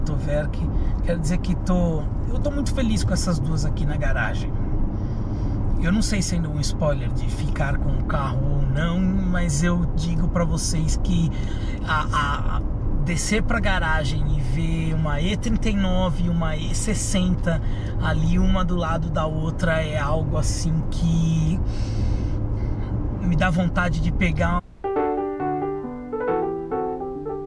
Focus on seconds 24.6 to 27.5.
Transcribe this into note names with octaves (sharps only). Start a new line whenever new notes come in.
G4
D4 F#4 A4
G4
D3 F#4
G4
B3
A4
B4
E3 F#4 A4
G4
C4 F#4 A4
G4
D3
A4
G4